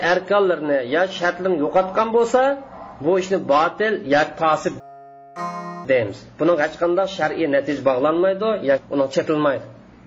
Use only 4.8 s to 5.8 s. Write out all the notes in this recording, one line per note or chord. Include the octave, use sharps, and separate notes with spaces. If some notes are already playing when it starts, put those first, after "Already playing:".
Already playing: C#3
F3 G#3 D#4